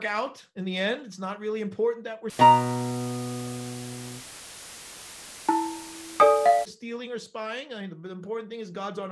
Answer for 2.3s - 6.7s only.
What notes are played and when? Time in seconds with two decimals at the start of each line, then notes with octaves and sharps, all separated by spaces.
2.39 B2 A#5
5.49 E4 A5
6.20 A4 D5 G#5 D#6
6.46 F5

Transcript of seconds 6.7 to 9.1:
stealing or spying. I mean, the important thing is God's on